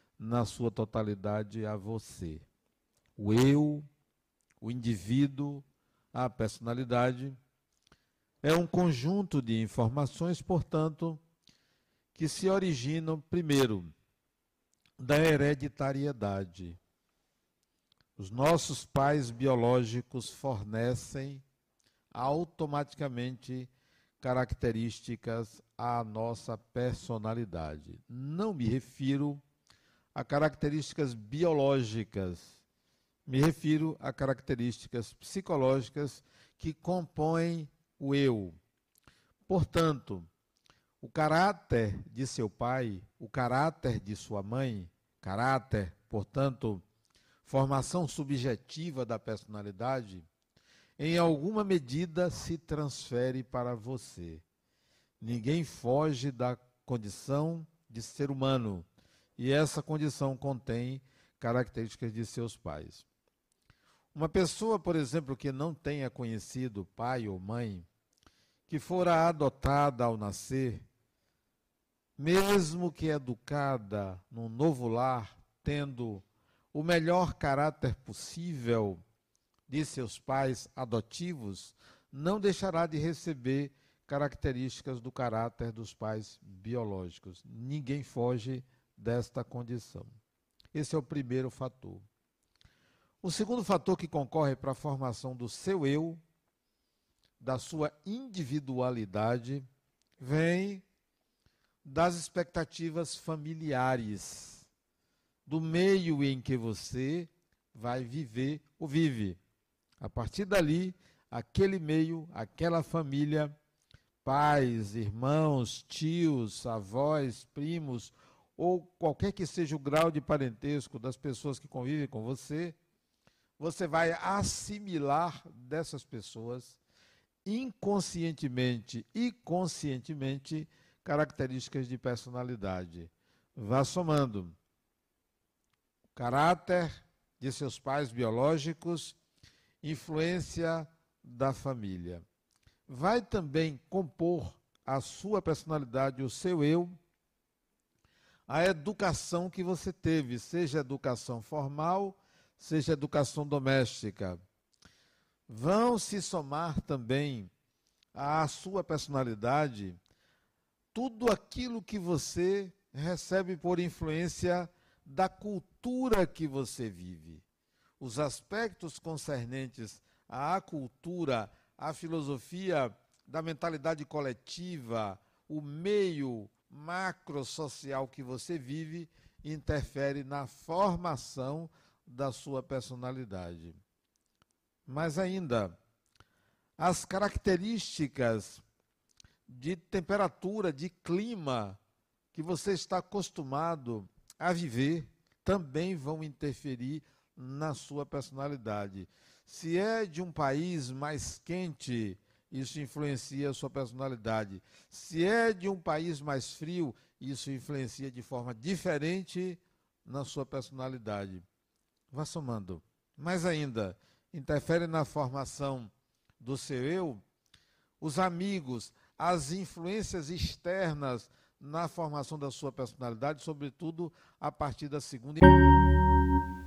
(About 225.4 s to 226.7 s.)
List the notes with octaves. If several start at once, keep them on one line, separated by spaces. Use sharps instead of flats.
D2 F#3 C#4 A#5 G6